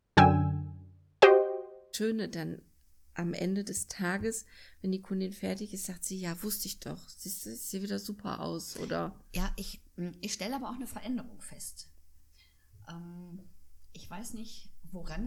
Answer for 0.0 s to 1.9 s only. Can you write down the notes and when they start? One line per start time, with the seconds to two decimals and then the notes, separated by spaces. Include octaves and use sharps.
0.17 F#2 D3 G5 G#5 E6
1.22 F#4 G4 C5 D#5 G5